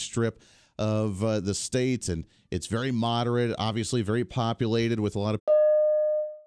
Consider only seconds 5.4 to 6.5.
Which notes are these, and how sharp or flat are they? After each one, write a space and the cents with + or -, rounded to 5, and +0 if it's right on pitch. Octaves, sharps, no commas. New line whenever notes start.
D#5 -40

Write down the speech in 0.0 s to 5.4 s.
strip of uh, the state, and it's very moderate, obviously very populated with a lot of